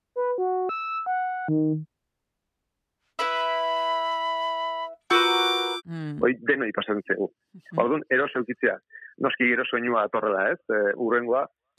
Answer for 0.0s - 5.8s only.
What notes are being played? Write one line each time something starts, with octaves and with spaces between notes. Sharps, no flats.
B4
F#4
E6
F#5
D#3
E4 B4 E5 B5
F4 F#4 A#4 B4 D6 E6 G6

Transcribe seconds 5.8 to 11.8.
Mm. Hoi denoi pasatzen zegu. Mhm. Orduan, eroso eukitzea. Noski gero soinua datorrela, ez? E, urrengoa.